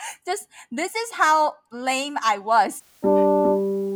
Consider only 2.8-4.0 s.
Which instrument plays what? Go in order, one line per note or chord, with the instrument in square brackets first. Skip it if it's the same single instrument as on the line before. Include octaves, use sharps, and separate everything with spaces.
[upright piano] G3 [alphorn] D4
[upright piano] G3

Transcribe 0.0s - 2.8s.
just this is how lame I was。